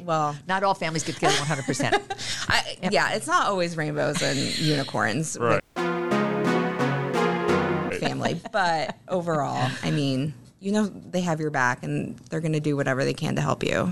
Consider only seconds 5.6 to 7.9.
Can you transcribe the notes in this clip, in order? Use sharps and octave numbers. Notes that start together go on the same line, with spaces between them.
F3 B3 F4
C#3 F3 G#3 D#4
F3 B3 F#4
C#3 F#3 B3
F3 A#3 F4 G#4
F2 D#3 F#3 B3 F4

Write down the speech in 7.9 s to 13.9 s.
with family, but overall, I mean, you know, they have your back and they're going to do whatever they can to help you.